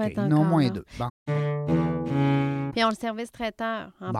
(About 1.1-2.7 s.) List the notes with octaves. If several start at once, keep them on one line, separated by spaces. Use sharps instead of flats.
D3
E2 E3
C#3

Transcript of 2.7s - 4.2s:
Puis on le service traiteur. hein, Bon.